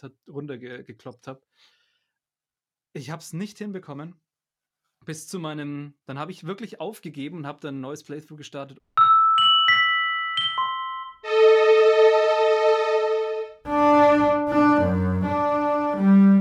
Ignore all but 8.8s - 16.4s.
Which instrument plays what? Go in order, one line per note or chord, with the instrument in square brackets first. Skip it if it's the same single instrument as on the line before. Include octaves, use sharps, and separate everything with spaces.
[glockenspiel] E6
F#7
B6
G7
C6
[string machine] A4 D#5
[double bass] D4
D4
F#2
D4
G3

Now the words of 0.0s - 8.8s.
hat, runtergekloppt habe. Ich habe es nicht hinbekommen. Bis zu meinem, dann habe ich wirklich aufgegeben und habe dann ein neues Playthrough gestartet,